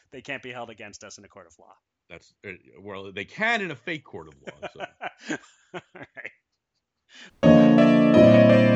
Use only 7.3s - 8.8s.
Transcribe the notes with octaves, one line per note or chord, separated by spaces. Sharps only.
D3 F3 A#3 C#5 D#5
D5 E5
A#2 G3 C4 E4 D#5
D5
C#5 D#5
C5 D5